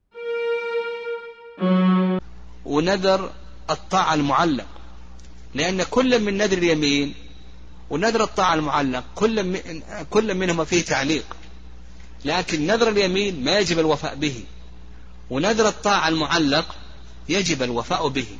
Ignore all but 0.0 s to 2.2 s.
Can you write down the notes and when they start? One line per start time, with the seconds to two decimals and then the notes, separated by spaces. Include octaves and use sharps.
0.16 A#4
1.61 F#3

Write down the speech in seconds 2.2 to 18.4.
ونذر الطاعة المعلق. لأن كل من نذر اليمين ونذر الطاعة المعلق كل من كل منهما فيه تعليق. لكن نذر اليمين ما يجب الوفاء به. ونذر الطاعة المعلق يجب الوفاء به.